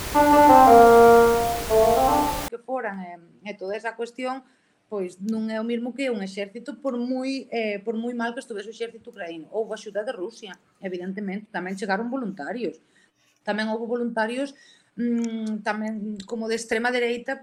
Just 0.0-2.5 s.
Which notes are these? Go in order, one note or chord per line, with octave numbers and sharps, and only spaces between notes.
D4
D4
C4
A#3
A3
A#3
C4
D4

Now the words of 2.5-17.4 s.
que foran e, e toda esa cuestión, pois non é o mesmo que un exército por moi eh, por moi mal que estuvese o exército ucraíno. Houve axuda de Rusia, evidentemente, tamén chegaron voluntarios. Tamén houve voluntarios mmm, tamén como de extrema dereita,